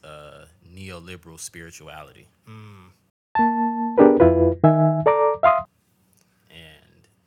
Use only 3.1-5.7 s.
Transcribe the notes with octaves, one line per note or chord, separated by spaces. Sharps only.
A#3 A5
B3 D4 G4 G#4 A#4 B4
F2 E4 F4 B4
D#3 E5 G#5
A4 D5 A#5 D6
E5 F5 C6 D#6